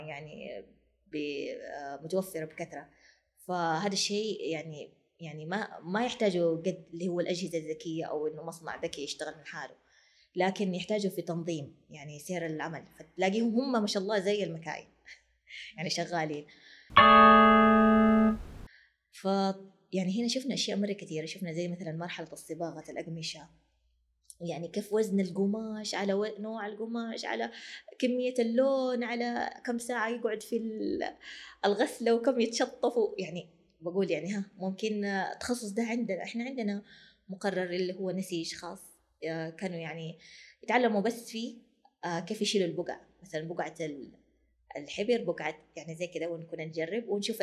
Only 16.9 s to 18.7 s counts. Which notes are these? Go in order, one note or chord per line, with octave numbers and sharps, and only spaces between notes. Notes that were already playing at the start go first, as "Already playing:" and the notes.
A3 G#4 D5 C#6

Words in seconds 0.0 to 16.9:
يعني آه متوفرة بكثرة. فهذا الشيء يعني يعني ما ما يحتاجوا قد اللي هو الأجهزة الذكية أو إنه مصنع ذكي يشتغل من حاله. لكن يحتاجوا في تنظيم يعني سير العمل. فتلاقيهم هم ما شاء الله زي المكاين. يعني شغالين.